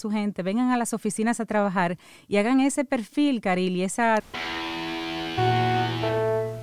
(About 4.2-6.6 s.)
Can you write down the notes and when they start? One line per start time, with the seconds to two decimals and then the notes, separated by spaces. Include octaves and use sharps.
4.34 E2
5.38 A#2 F#4
6.02 A3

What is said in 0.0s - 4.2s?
su gente, vengan a las oficinas a trabajar y hagan ese perfil, Caril, y esa